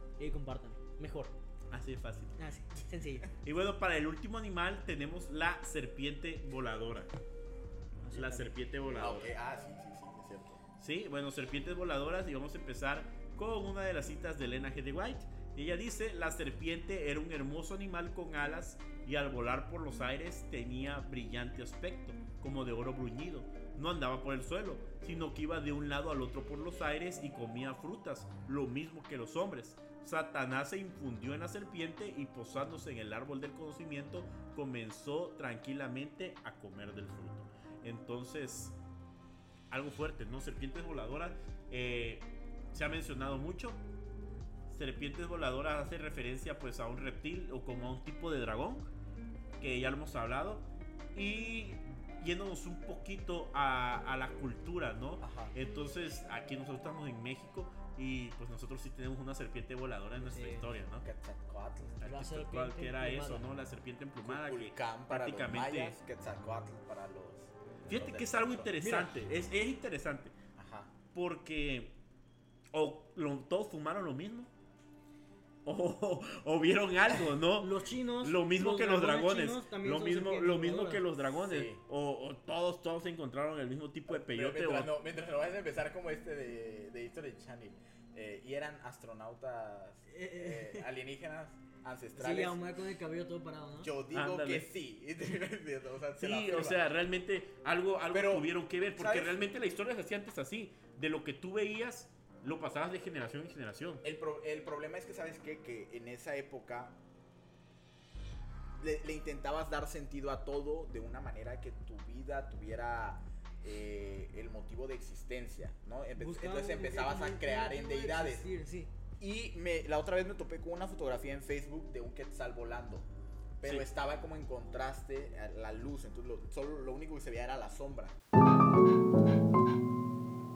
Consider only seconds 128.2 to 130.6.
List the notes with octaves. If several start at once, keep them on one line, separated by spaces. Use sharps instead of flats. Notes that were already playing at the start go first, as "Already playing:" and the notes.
C3 E3 G#3 A5
D6
D#6
D6
B2 F#3 A3 C#6
A2 E3 G#3
B2 C6